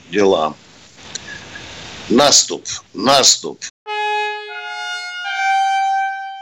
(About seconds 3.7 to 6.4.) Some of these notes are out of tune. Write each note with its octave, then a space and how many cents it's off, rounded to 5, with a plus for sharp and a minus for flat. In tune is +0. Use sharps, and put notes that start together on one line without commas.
G#4 +20
F5 +45
G5 -15